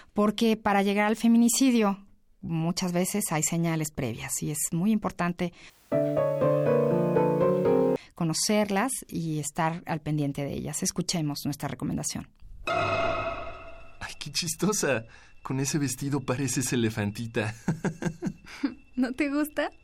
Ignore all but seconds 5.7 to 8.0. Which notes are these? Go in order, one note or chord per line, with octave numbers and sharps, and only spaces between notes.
D3 D5 E5
D4 C#5 D#5
D3 C5 D5
A#3 B4 C#5
F3
D3 A4 B4
F#3 A#4 C5
C4 G#4 A#4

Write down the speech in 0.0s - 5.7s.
Porque para llegar al feminicidio muchas veces hay señales previas y es muy importante